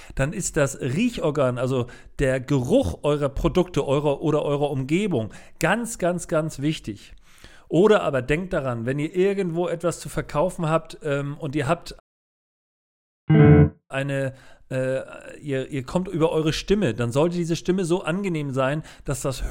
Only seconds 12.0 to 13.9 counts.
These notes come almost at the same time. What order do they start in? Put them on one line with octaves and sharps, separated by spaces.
D#3 A3 D3 G#2 F2